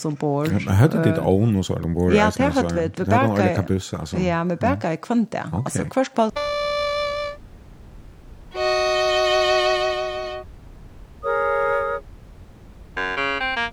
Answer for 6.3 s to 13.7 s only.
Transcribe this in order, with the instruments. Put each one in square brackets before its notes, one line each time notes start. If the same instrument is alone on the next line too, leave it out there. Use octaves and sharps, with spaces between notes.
[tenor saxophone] D5
[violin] F#4 D#5
[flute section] G#4 A#4 C#5 D#6
[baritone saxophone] F#2
C#3
C4
A#3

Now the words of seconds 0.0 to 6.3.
som bor. Jag hade det own och så de bor ja det hade vi. vi berkar ja med berkar i kvante alltså kvart på